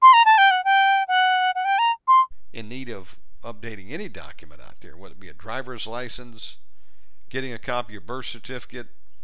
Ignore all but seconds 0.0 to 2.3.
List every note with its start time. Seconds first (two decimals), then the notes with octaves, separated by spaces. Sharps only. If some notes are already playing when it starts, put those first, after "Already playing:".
0.02 C6
0.13 A#5
0.25 A5
0.38 G5
0.51 F#5
0.64 G5
1.08 F#5
1.55 F#5
1.65 G5
1.78 A#5
2.08 C6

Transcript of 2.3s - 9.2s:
in need of updating any document out there, whether it be a driver's license, getting a copy of birth certificate,